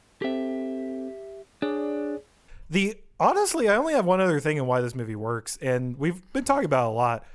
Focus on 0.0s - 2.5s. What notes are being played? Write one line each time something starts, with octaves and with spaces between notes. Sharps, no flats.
C4 G4 A4 E5
D4 G#4 C#5 D5